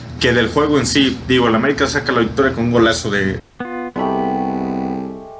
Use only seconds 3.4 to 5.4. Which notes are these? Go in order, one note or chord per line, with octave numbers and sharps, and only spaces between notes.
B3 F4
C2 G#3 A3 B3 G4 B5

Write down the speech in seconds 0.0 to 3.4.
que del juego en sí, digo, el América saca la victoria con un golazo de,